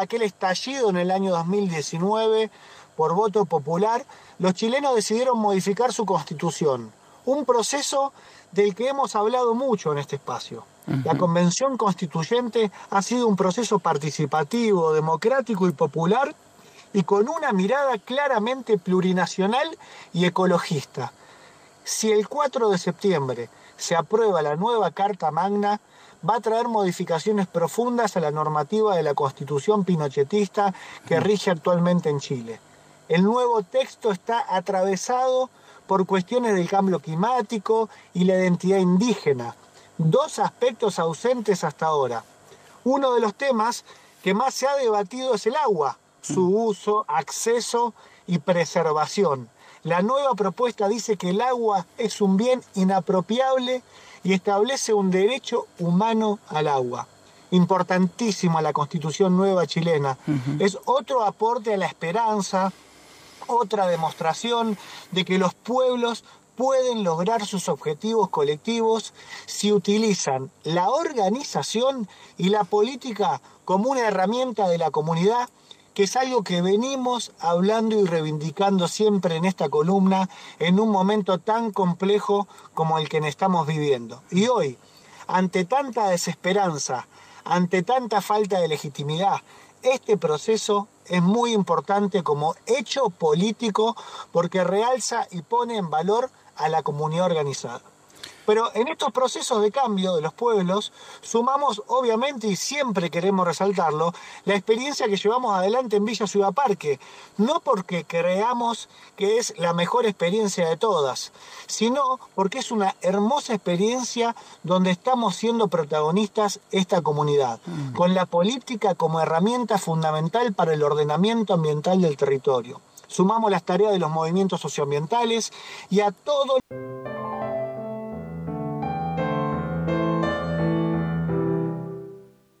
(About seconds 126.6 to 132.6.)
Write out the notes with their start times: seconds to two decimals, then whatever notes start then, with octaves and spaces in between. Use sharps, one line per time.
126.71 C3 C5
127.05 A3 D5
127.16 C6
127.24 A5
127.33 G5
127.41 C3 E5
127.77 A3
128.12 E2
128.47 D3 A3
128.82 E2 G5
129.17 D3 A3 C5
129.52 E2
129.87 E3 A3 C5
130.23 E2 D5
130.58 E3 A3
130.93 E2
131.28 C3 E3 G3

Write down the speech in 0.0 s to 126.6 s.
aquel estallido en el año 2019 por voto popular, los chilenos decidieron modificar su constitución, un proceso del que hemos hablado mucho en este espacio. La convención constituyente ha sido un proceso participativo, democrático y popular y con una mirada claramente plurinacional y ecologista. Si el 4 de septiembre se aprueba la nueva Carta Magna, va a traer modificaciones profundas a la normativa de la constitución pinochetista que rige actualmente en Chile. El nuevo texto está atravesado por cuestiones del cambio climático y la identidad indígena, dos aspectos ausentes hasta ahora. Uno de los temas que más se ha debatido es el agua, su uso, acceso y preservación. La nueva propuesta dice que el agua es un bien inapropiable y establece un derecho humano al agua. Importantísima la constitución nueva chilena. Es otro aporte a la esperanza, otra demostración de que los pueblos pueden lograr sus objetivos colectivos si utilizan la organización y la política como una herramienta de la comunidad que es algo que venimos hablando y reivindicando siempre en esta columna en un momento tan complejo como el que estamos viviendo. Y hoy, ante tanta desesperanza, ante tanta falta de legitimidad, este proceso es muy importante como hecho político porque realza y pone en valor a la comunidad organizada. Pero en estos procesos de cambio de los pueblos sumamos obviamente y siempre queremos resaltarlo la experiencia que llevamos adelante en Villa Ciudad Parque, no porque creamos que es la mejor experiencia de todas, sino porque es una hermosa experiencia donde estamos siendo protagonistas esta comunidad, mm. con la política como herramienta fundamental para el ordenamiento ambiental del territorio. Sumamos las tareas de los movimientos socioambientales y a todos